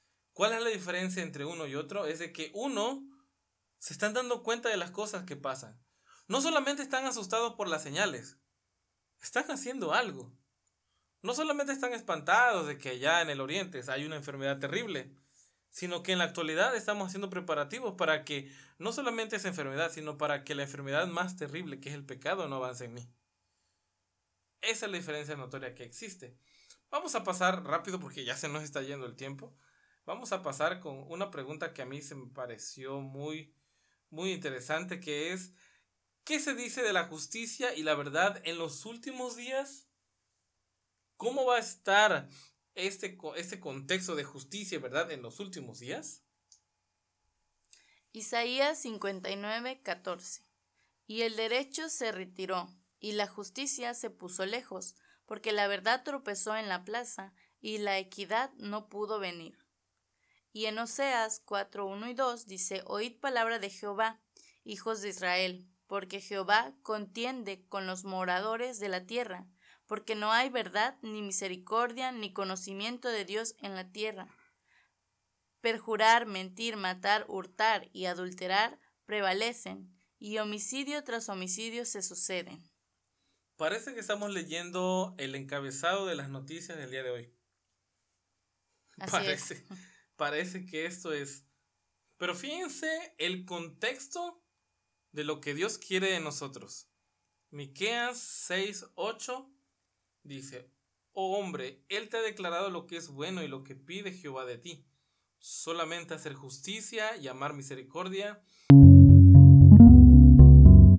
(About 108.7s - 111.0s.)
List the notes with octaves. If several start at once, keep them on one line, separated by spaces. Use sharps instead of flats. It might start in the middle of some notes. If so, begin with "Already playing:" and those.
Already playing: C#3 C#4
F#2
F#2
C#3
F#2
G#3
A#3
C#2 B3
C#3
C#2
F#2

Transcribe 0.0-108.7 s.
¿Cuál es la diferencia entre uno y otro? Es de que uno se están dando cuenta de las cosas que pasan. No solamente están asustados por las señales, están haciendo algo no solamente están espantados de que allá en el oriente hay una enfermedad terrible, sino que en la actualidad estamos haciendo preparativos para que no solamente esa enfermedad, sino para que la enfermedad más terrible, que es el pecado, no avance en mí. Esa es la diferencia notoria que existe. Vamos a pasar rápido porque ya se nos está yendo el tiempo. Vamos a pasar con una pregunta que a mí se me pareció muy, muy interesante, que es, ¿qué se dice de la justicia y la verdad en los últimos días? ¿Cómo va a estar este, este contexto de justicia, verdad, en los últimos días? Isaías 59, 14. Y el derecho se retiró, y la justicia se puso lejos, porque la verdad tropezó en la plaza, y la equidad no pudo venir. Y en Oseas 4, 1 y 2 dice, Oíd palabra de Jehová, hijos de Israel, porque Jehová contiende con los moradores de la tierra, porque no hay verdad, ni misericordia, ni conocimiento de Dios en la tierra. Perjurar, mentir, matar, hurtar y adulterar prevalecen, y homicidio tras homicidio se suceden. Parece que estamos leyendo el encabezado de las noticias del día de hoy. parece, parece que esto es. Pero fíjense el contexto de lo que Dios quiere de nosotros. Miqueas 6:8 dice: Oh hombre, él te ha declarado lo que es bueno y lo que pide Jehová de ti, solamente hacer justicia y amar misericordia